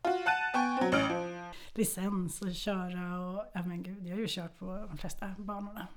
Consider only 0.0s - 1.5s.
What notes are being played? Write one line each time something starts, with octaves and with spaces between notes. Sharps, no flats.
F4 F#4
F#5 A5 F#6 A6 D#7
B3 G5 G#5 C#6
F#3 C4
A1 C#4 F6 D7
F3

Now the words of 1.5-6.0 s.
licens och köra och ja men gud, jag har ju kört på de flesta banorna.